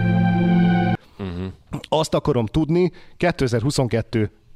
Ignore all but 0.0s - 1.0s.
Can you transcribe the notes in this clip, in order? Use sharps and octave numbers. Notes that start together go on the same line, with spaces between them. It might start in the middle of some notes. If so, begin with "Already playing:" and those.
Already playing: A2 F3 G5
F#5